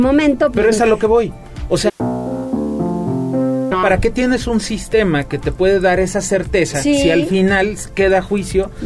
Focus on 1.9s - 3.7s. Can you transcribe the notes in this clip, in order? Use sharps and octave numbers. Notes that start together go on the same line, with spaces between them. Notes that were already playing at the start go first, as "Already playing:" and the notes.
B1
C4
D2
F3
C3
C4